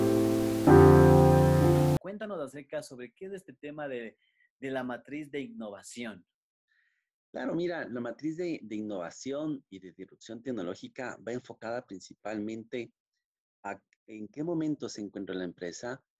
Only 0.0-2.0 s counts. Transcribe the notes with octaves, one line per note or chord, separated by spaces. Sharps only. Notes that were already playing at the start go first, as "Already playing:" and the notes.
Already playing: A2 A3 C4 G4
F2 D3 F3 C4 G4
D3 F3 C4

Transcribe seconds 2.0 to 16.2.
Cuéntanos acerca sobre qué es este tema de, la matriz de innovación. Claro, mira, la matriz de, innovación y de disrupción tecnológica va enfocada principalmente a en qué momento se encuentra la empresa,